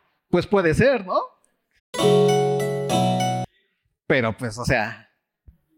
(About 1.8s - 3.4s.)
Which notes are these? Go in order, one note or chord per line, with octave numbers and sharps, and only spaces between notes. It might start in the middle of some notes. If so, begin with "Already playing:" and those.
B4
C#3 F#3 C#4 E4 C#5
F#5
E5
B2 F#3 E4 G#5
F#5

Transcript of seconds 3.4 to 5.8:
Pero pues, o sea,